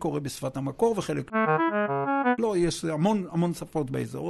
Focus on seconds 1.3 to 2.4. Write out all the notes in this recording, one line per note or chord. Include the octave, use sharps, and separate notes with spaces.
A3
D#3
E4
G#3
C#3
C#4
B3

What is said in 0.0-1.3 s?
קורא בשפת המקור וחלק